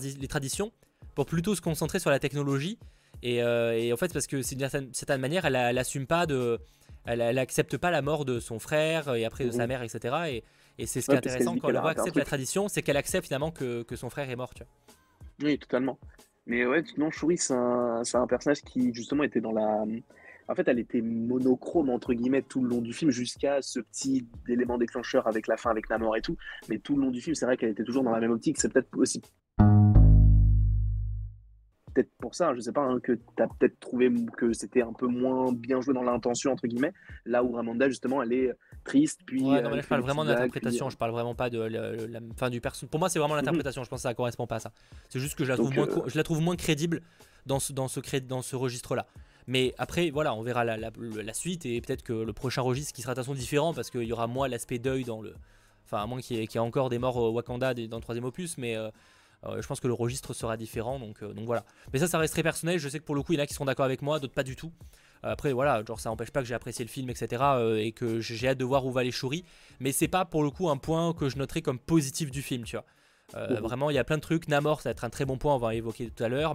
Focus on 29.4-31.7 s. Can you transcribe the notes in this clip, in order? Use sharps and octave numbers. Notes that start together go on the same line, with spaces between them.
G#2
G#1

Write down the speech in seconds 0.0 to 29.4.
les, traditions pour plutôt se concentrer sur la technologie. Et, euh, et en fait, parce que d'une certaine, manière, elle, elle assume pas de, elle, elle, accepte pas la mort de son frère et après de sa mère, etc. Et, et c'est ce qui est intéressant quand elle accepte la tradition, c'est qu'elle accepte finalement que, que, son frère est mort, tu vois. Oui, totalement. Mais ouais, non, Shuri, c'est un, un, personnage qui justement était dans la. En fait, elle était monochrome entre guillemets tout le long du film jusqu'à ce petit élément déclencheur avec la fin, avec la mort et tout. Mais tout le long du film, c'est vrai qu'elle était toujours dans la même optique. C'est peut-être aussi